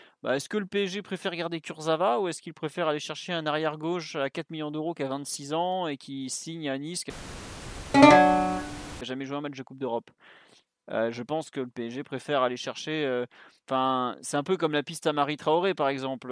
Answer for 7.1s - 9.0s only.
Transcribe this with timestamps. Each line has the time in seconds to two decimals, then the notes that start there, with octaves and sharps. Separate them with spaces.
7.94 C#4
8.02 D4
8.10 F#3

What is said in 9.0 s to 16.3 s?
a jamais joué un match de Coupe d'Europe? Euh, je pense que le PSG préfère aller chercher. euh, Enfin, c'est un peu comme la piste à Marie Traoré, par exemple.